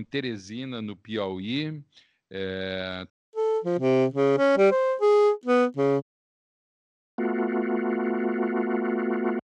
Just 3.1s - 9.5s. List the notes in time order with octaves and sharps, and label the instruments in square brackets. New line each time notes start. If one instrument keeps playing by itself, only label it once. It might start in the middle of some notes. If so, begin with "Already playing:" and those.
[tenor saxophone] A4
F3
C3
C#3
C#4
G3
C5
G#4
B3
C#3
[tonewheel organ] A3 B3 F4 F#4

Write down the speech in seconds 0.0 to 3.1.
Teresina, no Piauí, é,